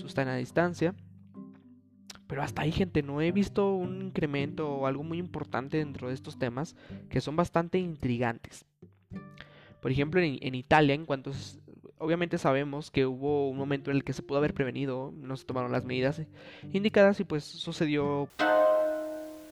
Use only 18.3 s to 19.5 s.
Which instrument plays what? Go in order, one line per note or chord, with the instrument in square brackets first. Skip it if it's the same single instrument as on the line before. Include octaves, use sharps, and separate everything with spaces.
[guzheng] D#4 F4 A4 C5 E5 F#5